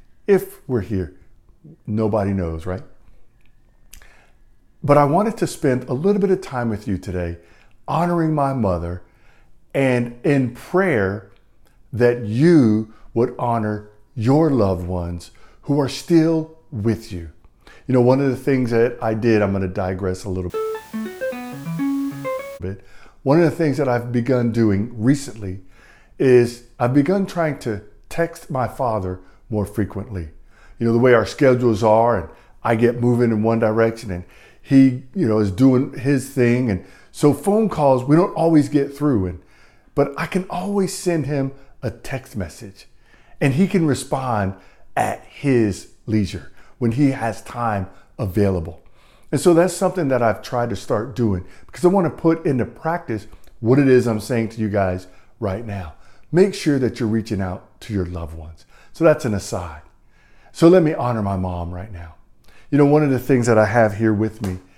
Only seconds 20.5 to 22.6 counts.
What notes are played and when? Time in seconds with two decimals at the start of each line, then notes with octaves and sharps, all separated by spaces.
20.54 A4
20.75 A5
20.93 A3
21.06 F#4
21.21 C5
21.32 B3
21.52 C#3
21.66 E3
21.79 C#4
22.11 C#3
22.25 C5
22.39 C#5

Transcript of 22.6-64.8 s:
bit. One of the things that I've begun doing recently is I've begun trying to text my father more frequently. You know, the way our schedules are, and I get moving in one direction, and he, you know, is doing his thing. And so phone calls, we don't always get through. And but I can always send him a text message and he can respond at his leisure when he has time available. And so that's something that I've tried to start doing because I want to put into practice what it is I'm saying to you guys right now. Make sure that you're reaching out to your loved ones. So that's an aside. So let me honor my mom right now. You know, one of the things that I have here with me